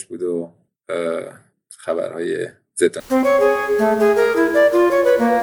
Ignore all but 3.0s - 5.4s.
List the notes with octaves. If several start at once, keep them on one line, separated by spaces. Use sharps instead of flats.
C4
C#5
G#4
A3
G#4
A#4
E4
D5
F4
C#5
B4
A#3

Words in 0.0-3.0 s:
بود و خبرهای ضد و